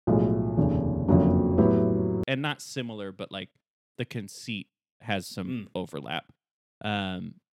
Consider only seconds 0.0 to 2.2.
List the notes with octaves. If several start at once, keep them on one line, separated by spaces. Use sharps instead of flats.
B1 A2 F3 G#3
F1 D#2 C#3
F#1 F2 D3 F#3 A#3
A2 F#3 B3 E4 G4